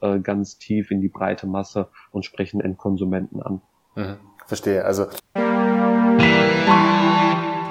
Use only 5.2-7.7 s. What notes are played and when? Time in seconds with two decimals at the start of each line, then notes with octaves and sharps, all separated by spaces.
5.35 G3 A#3
6.20 E3 B6 D#7
6.67 G3 A5 C6 C#6